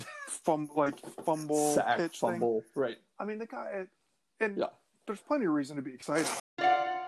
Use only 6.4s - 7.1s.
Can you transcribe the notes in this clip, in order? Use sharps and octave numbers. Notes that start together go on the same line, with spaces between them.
F4 D5 F#5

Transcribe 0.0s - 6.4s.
fum like fumble Sack, pitch thing. Right. I mean, the guy, and Yeah. there's plenty of reason to be excited.